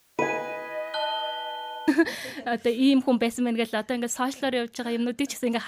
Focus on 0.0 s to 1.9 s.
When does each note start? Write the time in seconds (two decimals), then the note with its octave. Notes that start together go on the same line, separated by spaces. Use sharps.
0.19 B4 D#5 G#5 D#7
0.94 A5 F#6 G7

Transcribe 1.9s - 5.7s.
одоо ийм хүн байсан байна гэл одоо ингээд сошиалоор явж байгаа юмнуудыг ч гэсэн ингээд